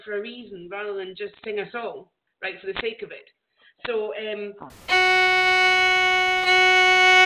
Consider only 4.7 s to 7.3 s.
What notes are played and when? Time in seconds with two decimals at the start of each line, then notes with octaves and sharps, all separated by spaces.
4.89 F#4
6.45 F#4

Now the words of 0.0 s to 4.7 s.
for a reason rather than just sing a song, right, for the sake of it. So, um,